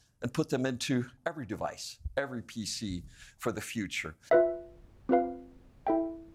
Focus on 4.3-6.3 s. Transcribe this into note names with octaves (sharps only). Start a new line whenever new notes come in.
F4 B4 E5
C4 F4 B4 F5
E4 A4 E5 G5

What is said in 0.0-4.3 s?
and put them into every device, every PC for the future.